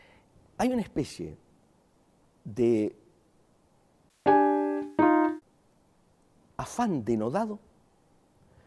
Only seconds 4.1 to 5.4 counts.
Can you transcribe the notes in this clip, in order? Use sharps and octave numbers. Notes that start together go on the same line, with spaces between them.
D4 G4 G#5
D#4 F4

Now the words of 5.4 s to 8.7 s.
afán denodado